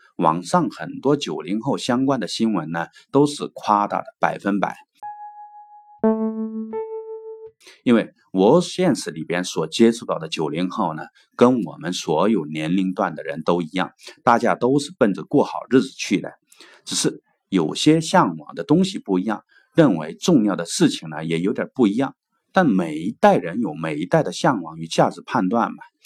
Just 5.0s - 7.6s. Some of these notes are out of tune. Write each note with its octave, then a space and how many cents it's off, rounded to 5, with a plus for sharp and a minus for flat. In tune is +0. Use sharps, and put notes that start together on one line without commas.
G#5 +5
A3 +5
A4 +10